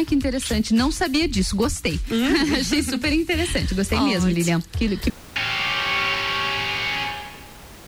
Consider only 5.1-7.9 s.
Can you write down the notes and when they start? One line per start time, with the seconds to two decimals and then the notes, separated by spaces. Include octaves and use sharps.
5.37 C#4 G4